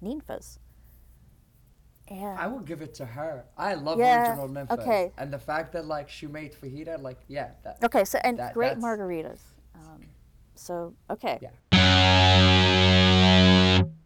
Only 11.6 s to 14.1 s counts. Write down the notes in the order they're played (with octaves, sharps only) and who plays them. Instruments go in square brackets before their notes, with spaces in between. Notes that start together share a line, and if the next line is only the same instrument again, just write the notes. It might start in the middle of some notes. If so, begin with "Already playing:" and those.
[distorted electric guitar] F#2 F#3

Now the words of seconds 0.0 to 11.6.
Ninfa's. And I will give it to her. I love Yeah, original Ninfa's. okay. And the fact that like she made fajita, like yeah, that okay, so and that- great margaritas. Um, so okay, Yeah.